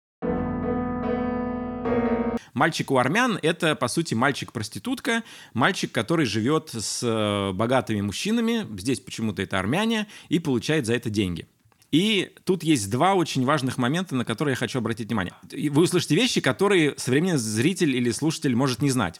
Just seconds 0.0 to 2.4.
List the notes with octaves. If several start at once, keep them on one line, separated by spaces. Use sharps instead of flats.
G1 F2 D3 A3 B3
A3 B3
A3 B3
B1 B2 A#3
A3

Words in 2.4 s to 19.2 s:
Мальчик у армян– это, по сути, мальчик-проститутка, мальчик, который живет с э, богатыми мужчинами, здесь почему-то это армяне, и получает за это деньги. И тут есть два очень важных момента, на которые я хочу обратить внимание. Вы услышите вещи, которые современный зритель или слушатель может не знать.